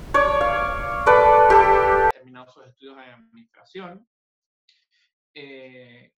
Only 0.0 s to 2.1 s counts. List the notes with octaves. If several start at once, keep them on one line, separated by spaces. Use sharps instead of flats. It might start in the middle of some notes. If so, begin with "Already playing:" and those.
C#5 D5
F5
A4 B4 D5
G4 A4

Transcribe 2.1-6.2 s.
terminado sus estudios de administración. Eh,